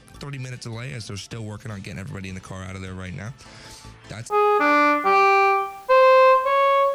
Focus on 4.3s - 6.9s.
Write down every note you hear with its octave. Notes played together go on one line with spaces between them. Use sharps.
G#4
D4
G4
C5
C#5